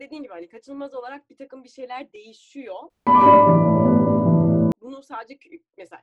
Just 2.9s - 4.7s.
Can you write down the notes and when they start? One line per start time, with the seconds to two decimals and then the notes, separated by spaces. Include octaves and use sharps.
3.07 B3 B5
3.15 D6
3.21 D4 B5
3.47 E3
3.67 A2
3.85 B3
4.06 D4
4.26 E3
4.44 A2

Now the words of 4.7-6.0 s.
Bunu sadece mesela